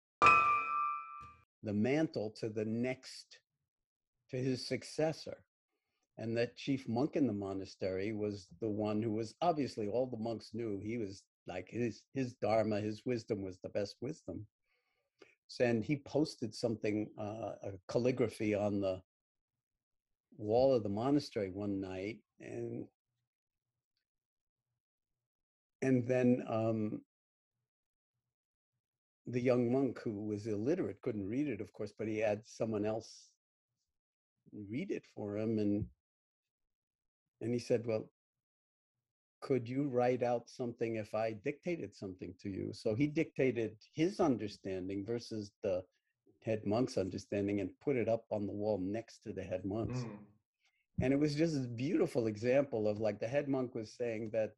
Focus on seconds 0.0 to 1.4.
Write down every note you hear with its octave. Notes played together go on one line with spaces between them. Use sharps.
D6 E6 D#7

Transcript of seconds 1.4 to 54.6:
the mantle to the next to his successor and that chief monk in the monastery was the one who was obviously all the monks knew he was like his his dharma, his wisdom was the best wisdom. So and he posted something, uh, a calligraphy on the wall of the monastery one night, and and then um, the young monk who was illiterate couldn't read it, of course, but he had someone else read it for him, and and he said, "Well, could you write out something if I dictated something to you?" So he dictated his understanding versus the head monk's understanding and put it up on the wall next to the head monk's. Mm. And it was just a beautiful example of like the head monk was saying that